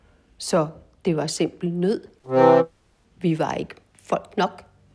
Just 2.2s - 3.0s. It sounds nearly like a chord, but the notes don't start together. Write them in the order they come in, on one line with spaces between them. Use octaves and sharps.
C3 C4 E3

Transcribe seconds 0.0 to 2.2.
Så det var simpel nød.